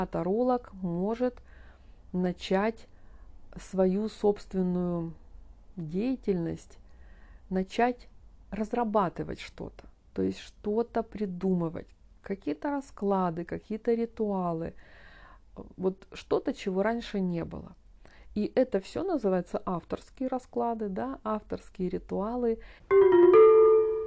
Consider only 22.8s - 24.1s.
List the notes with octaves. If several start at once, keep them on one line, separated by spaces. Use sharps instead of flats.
G4
F#4
F4
F#4
A4